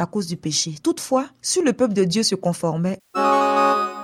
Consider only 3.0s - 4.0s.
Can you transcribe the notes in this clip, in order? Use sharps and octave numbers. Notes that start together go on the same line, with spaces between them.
G#3 C#4 F#4 E6
D#6
C#6
D#6
D#6